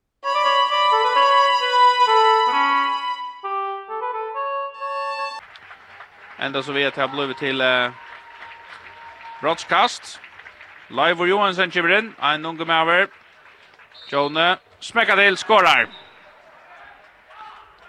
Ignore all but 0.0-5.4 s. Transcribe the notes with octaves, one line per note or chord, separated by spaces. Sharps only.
C#5 B5
D5
C#5
D5 B5
A4
B4
C#5
B4
B4
A4
B3
C#4
G4
A4
B4
A4
C#5
C#5 A5
C#5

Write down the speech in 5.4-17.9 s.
ända så vet jag blev till Brottskast. Live og Johansen kommer inn. En unge med over. Jone smekker til, skårer.